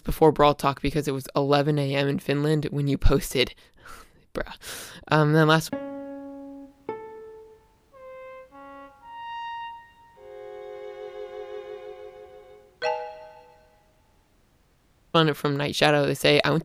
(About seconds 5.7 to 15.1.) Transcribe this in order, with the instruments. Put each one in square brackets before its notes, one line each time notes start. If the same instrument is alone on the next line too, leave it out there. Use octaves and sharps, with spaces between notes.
[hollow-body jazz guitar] C#4
A4
[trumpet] C5
C#4
A#5
[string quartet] F#4 G#4 C5 F#5
[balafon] B4 D#5 G#5 A5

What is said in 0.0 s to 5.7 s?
before Brawl Talk because it was 11 a.m. in Finland when you posted. Bruh. Um, then last